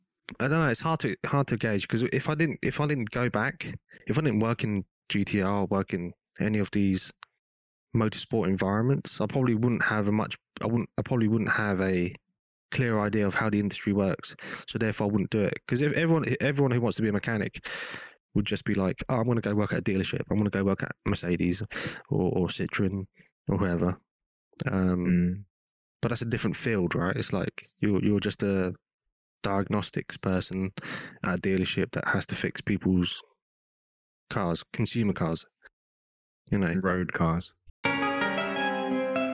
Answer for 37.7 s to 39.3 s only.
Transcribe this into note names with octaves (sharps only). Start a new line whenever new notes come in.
C#4 A#4
G#4
G3 A#4
E5
C4 G#5
C4
E5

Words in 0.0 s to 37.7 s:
I don't know. It's hard to hard to gauge because if I didn't if I didn't go back, if I didn't work in GTR, work in any of these motorsport environments, I probably wouldn't have a much. I wouldn't. I probably wouldn't have a clear idea of how the industry works. So therefore, I wouldn't do it. Because if everyone, everyone who wants to be a mechanic, would just be like, "Oh, I'm going to go work at a dealership. I'm going to go work at Mercedes or, or Citroen or whoever." Um, Mm. but that's a different field, right? It's like you're you're just a diagnostics person at a dealership that has to fix people's cars, consumer cars. You know, Road cars.